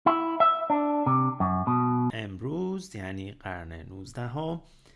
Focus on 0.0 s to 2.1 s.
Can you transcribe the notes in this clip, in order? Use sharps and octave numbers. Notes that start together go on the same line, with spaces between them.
E4
E5
D4
C3
F#2
B2